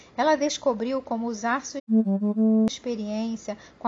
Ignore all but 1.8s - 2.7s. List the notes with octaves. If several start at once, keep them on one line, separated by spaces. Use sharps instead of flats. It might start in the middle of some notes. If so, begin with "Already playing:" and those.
A3
G3
G#3
A3